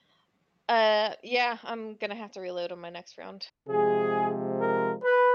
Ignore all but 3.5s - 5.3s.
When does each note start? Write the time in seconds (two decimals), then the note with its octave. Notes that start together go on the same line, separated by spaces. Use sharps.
3.68 C3 F3 G#3 G#4
4.59 A#4
5.03 B4